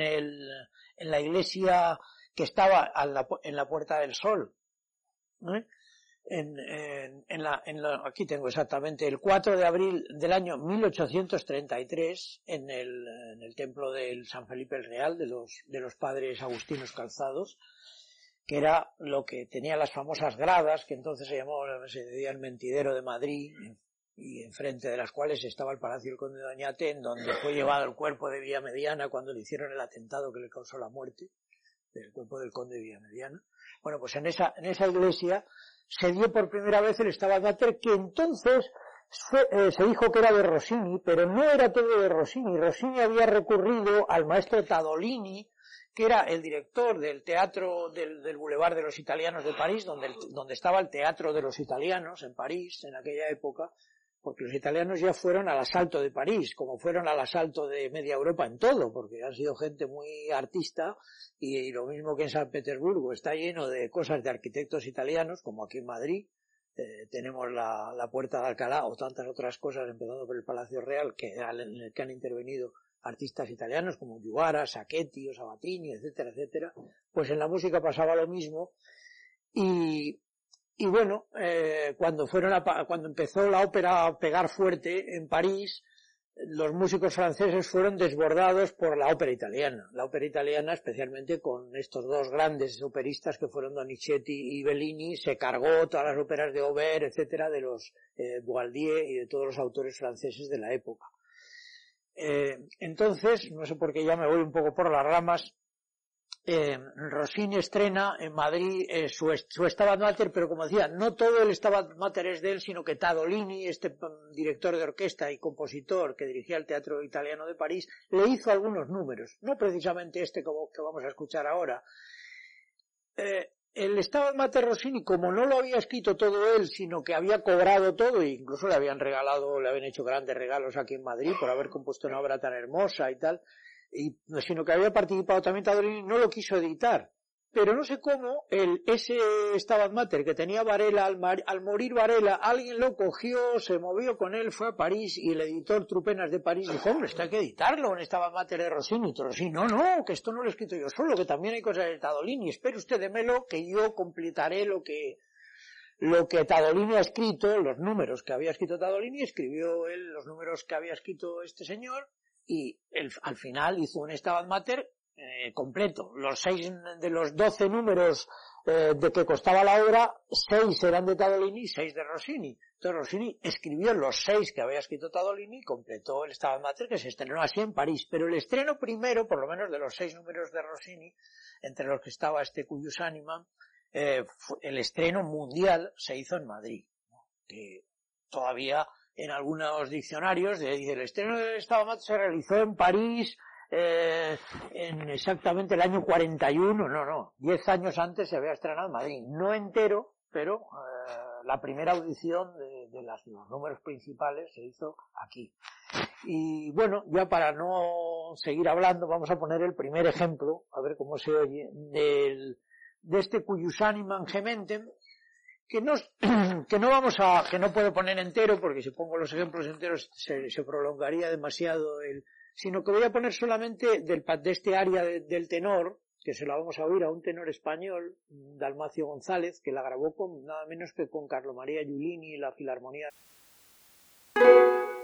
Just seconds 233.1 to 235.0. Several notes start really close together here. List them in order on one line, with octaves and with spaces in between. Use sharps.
G#4 B4 F#4